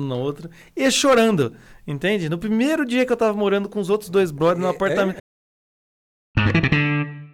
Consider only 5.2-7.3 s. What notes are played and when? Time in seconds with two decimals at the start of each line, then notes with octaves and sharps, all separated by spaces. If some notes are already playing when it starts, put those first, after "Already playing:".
6.37 G#2
6.46 G2
6.54 E3
6.63 C3
6.72 D3